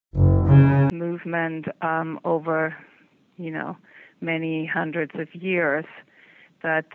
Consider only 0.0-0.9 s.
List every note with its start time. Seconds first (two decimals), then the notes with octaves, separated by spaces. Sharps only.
0.15 F#1
0.46 C#3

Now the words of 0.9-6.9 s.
movement um, over you know many hundreds of years but